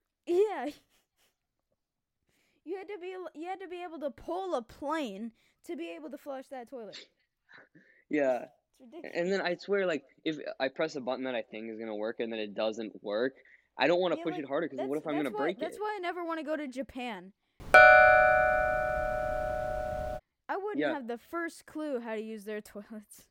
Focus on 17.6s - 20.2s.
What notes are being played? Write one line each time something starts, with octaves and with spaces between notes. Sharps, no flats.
D5 D#5 F#5 E6 F#6 D7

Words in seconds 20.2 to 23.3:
I wouldn't Yeah. have the first clue how to use their toilets.